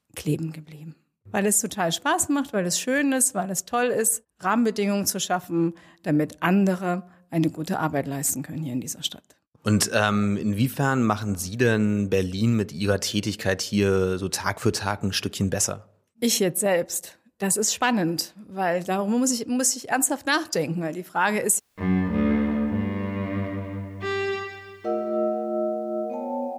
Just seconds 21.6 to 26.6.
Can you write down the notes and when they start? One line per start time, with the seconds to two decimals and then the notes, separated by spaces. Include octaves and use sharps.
21.78 F#2
22.11 D2
22.69 G2
24.02 G4
24.84 A3 F4 A#4 D#5 F#5 E6
26.10 B3 C5 C#5 F#5 G5 A5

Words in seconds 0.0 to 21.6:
kleben geblieben. Weil es total Spaß macht, weil es schön ist, weil es toll ist, Rahmenbedingungen zu schaffen, damit andere eine gute Arbeit leisten können hier in dieser Stadt. Und ähm, inwiefern machen Sie denn Berlin mit Ihrer Tätigkeit hier so Tag für Tag ein Stückchen besser? Ich jetzt selbst. Das ist spannend, weil darum muss ich, muss ich ernsthaft nachdenken, weil die Frage ist